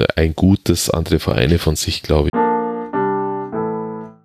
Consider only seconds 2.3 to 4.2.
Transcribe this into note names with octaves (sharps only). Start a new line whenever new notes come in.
F3 A#3 D4 A4
C3 G3 D4
A2 E3 A3 E4 A4